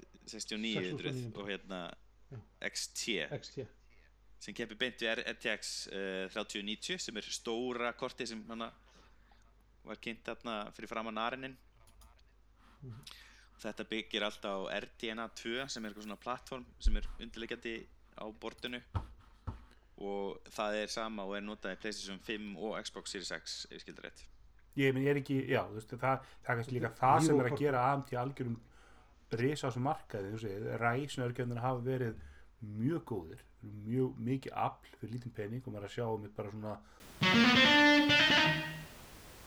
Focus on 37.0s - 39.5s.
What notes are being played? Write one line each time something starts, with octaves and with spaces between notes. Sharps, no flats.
F#3
A#3
B3
C4
D4
D4
D#4
D4
D#4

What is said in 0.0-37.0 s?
6900 og hérna Já. XT XT. sem keppir beint við RTX uh, 3090 sem er stóra korti sem hana var kynnt þarna fyrir framann Arinin þetta byggir alltaf á RDNA 2 sem er eitthvað svona plattform sem er undirleikjandi á bortinu og það er sama og er notað í PlayStation 5 og Xbox Series X ef ég skildar rétt. Ég ég er ekki, já, veist, það, það er kannski líka það sem er að gera AMT algjörum þessum markaði, ræsnörgjöndina hafa verið mjög góðir mjög mikið afl fyrir lítinn pening og maður að sjá um bara svona